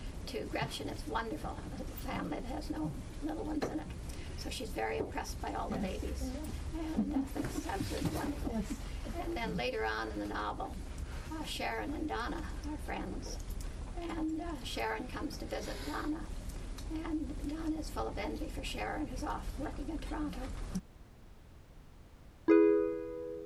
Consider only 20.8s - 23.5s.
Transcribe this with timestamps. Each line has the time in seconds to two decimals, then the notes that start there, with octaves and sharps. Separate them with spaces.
22.48 E4 G#4 B4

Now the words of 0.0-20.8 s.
To Gretchen, it's wonderful, a family that has no little ones in it. So she's very impressed by all the babies, and uh, it's absolutely wonderful. And then later on in the novel, uh, Sharon and Donna are friends, and uh, Sharon comes to visit Donna, and Donna is full of envy for Sharon, who's off working in Toronto,